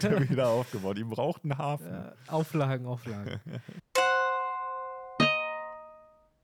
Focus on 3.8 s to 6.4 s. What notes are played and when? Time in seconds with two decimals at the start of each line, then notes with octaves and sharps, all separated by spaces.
3.95 C5 F#5
5.20 D#5 A#5